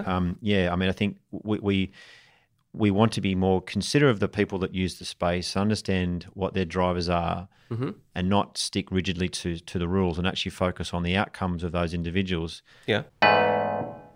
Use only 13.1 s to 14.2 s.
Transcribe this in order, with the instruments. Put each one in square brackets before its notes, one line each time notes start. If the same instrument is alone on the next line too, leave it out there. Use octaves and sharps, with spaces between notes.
[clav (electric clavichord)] E2 G#2 A3 B4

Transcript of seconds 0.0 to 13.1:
Um, yeah. I mean, I think we, we we want to be more considerate of the people that use the space, understand what their drivers are, mm-hmm. and not stick rigidly to to the rules, and actually focus on the outcomes of those individuals. Yeah.